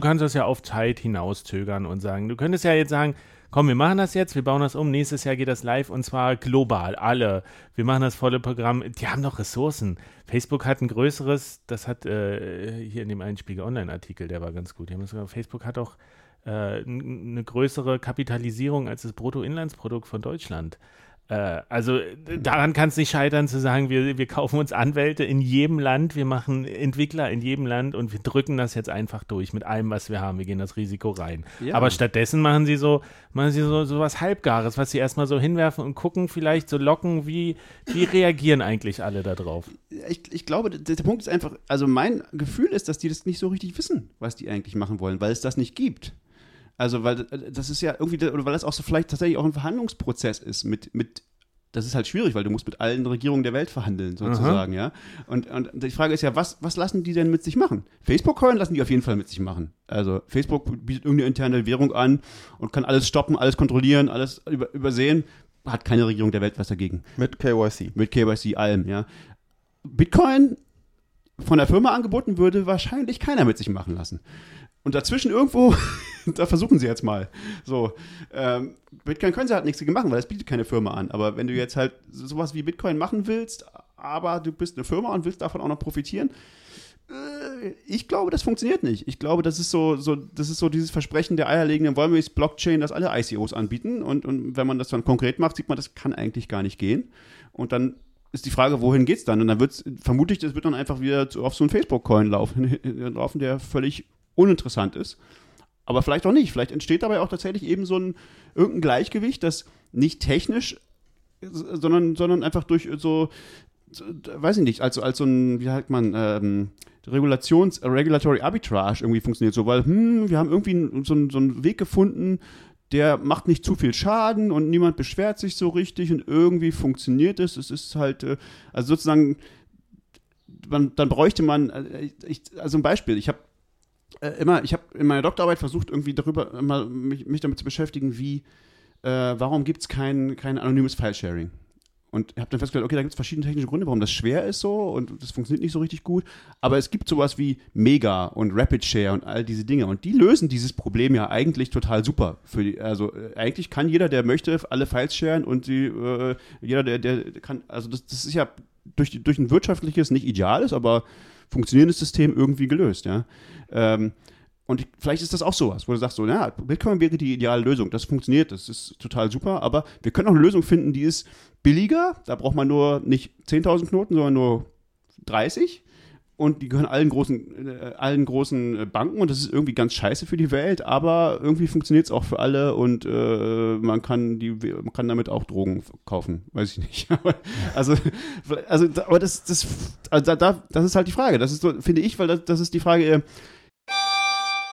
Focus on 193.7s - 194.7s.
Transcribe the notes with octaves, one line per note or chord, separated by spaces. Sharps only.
G5 D6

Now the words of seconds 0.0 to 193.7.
du kannst das ja auf Zeit hinauszögern und sagen, du könntest ja jetzt sagen, komm, wir machen das jetzt, wir bauen das um, nächstes Jahr geht das live und zwar global, alle. Wir machen das volle Programm. Die haben doch Ressourcen. Facebook hat ein größeres, das hat äh, hier in dem einen Spiegel Online-Artikel, der war ganz gut. Gesagt, Facebook hat auch äh, eine größere Kapitalisierung als das Bruttoinlandsprodukt von Deutschland. Äh, also daran kann es nicht scheitern zu sagen, wir, wir kaufen uns Anwälte in jedem Land, wir machen Entwickler in jedem Land und wir drücken das jetzt einfach durch mit allem, was wir haben. Wir gehen das Risiko rein. Ja. Aber stattdessen machen sie so, machen sie so, so was Halbgares, was sie erstmal so hinwerfen und gucken, vielleicht so locken, wie, wie reagieren eigentlich alle darauf? ich, ich glaube, der, der Punkt ist einfach, also mein Gefühl ist, dass die das nicht so richtig wissen, was die eigentlich machen wollen, weil es das nicht gibt. Also, weil äh, das ist ja irgendwie, oder weil das auch so vielleicht tatsächlich auch ein Verhandlungsprozess ist mit, mit das ist halt schwierig, weil du musst mit allen Regierungen der Welt verhandeln, sozusagen, ja. Und, und die Frage ist ja, was, was lassen die denn mit sich machen? Facebook-Coin lassen die auf jeden Fall mit sich machen. Also Facebook bietet irgendeine interne Währung an und kann alles stoppen, alles kontrollieren, alles über, übersehen. Hat keine Regierung der Welt was dagegen. Mit KYC. Mit KYC, allem, ja. Bitcoin von der Firma angeboten würde wahrscheinlich keiner mit sich machen lassen. Und dazwischen irgendwo, da versuchen sie jetzt mal. So, ähm, Bitcoin können sie halt nichts machen, weil es bietet keine Firma an. Aber wenn du jetzt halt sowas wie Bitcoin machen willst, aber du bist eine Firma und willst davon auch noch profitieren, äh, ich glaube, das funktioniert nicht. Ich glaube, das ist so, so, das ist so dieses Versprechen der eierlegenden Wollmilchs-Blockchain, dass alle ICOs anbieten. Und, und wenn man das dann konkret macht, sieht man, das kann eigentlich gar nicht gehen. Und dann ist die Frage, wohin geht's dann? Und dann wird vermutlich, das wird dann einfach wieder auf so einen Facebook-Coin laufen, laufen, der völlig uninteressant ist. Aber vielleicht auch nicht. Vielleicht entsteht dabei auch tatsächlich eben so ein irgendein Gleichgewicht, das nicht technisch, sondern, sondern einfach durch so, weiß ich nicht, also als so ein, wie sagt man, ähm, Regulations, Regulatory Arbitrage irgendwie funktioniert so, weil, hm, wir haben irgendwie so, einen, so einen Weg gefunden, der macht nicht zu viel Schaden und niemand beschwert sich so richtig und irgendwie funktioniert es. Es ist halt, äh, also sozusagen, man, dann bräuchte man, äh, also ein Beispiel, ich habe äh, immer, ich habe in meiner Doktorarbeit versucht, irgendwie darüber immer mich, mich damit zu beschäftigen, wie, äh, warum gibt es kein, kein anonymes File-Sharing? Und habe dann festgestellt, okay, da gibt es verschiedene technische Gründe, warum das schwer ist so und das funktioniert nicht so richtig gut. Aber es gibt sowas wie Mega und Rapid Share und all diese Dinge. Und die lösen dieses Problem ja eigentlich total super. Die, also äh, eigentlich kann jeder, der möchte, alle Files sharen und die, äh, jeder, der, der kann, also das, das ist ja durch, durch ein wirtschaftliches, nicht ideales, aber funktionierendes System irgendwie gelöst, ja. Ähm, und ich, vielleicht ist das auch sowas, wo du sagst so, ja, Bitcoin wäre die ideale Lösung. Das funktioniert, das ist total super, aber wir können auch eine Lösung finden, die ist billiger. Da braucht man nur nicht 10.000 Knoten, sondern nur 30. Und die gehören allen großen, äh, allen großen äh, Banken und das ist irgendwie ganz scheiße für die Welt, aber irgendwie funktioniert es auch für alle und äh, man kann die, man kann damit auch Drogen kaufen, weiß ich nicht. also, also, aber das, das, also da, das ist halt die Frage. Das ist so, finde ich, weil das, das ist die Frage,